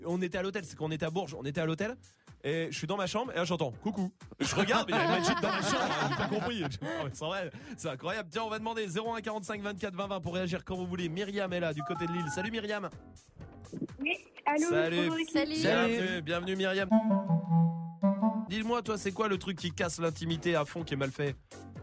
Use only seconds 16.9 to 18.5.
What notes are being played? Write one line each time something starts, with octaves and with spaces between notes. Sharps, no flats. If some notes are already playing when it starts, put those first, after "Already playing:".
A3
G3
E3
E3
G3
A3